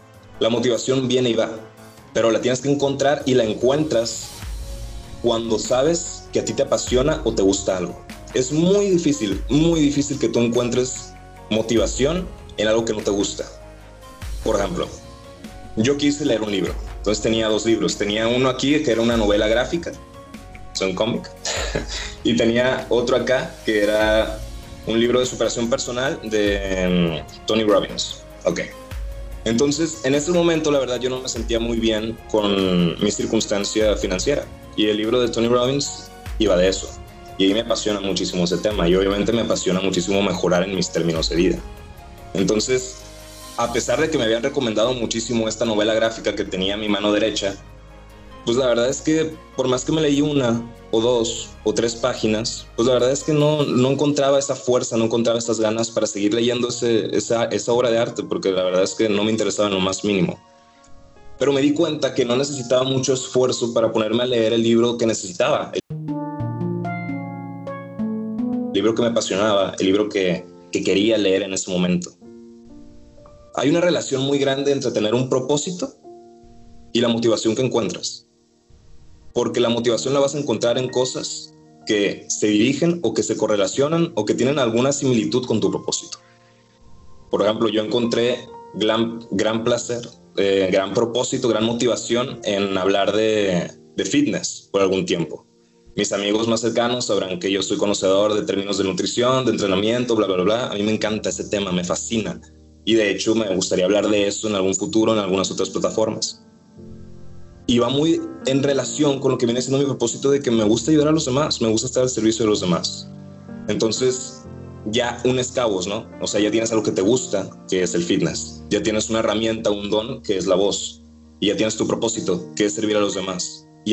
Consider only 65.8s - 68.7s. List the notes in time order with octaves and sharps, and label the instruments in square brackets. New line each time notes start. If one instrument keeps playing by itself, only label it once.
[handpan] D#3
D4
A#2
F3
F5
C#4
C#5
A3
B3
B3